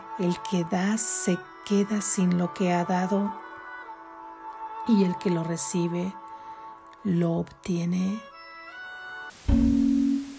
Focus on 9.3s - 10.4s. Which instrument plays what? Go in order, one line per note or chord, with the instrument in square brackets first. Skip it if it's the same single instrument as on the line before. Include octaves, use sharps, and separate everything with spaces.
[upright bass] A#3 C#4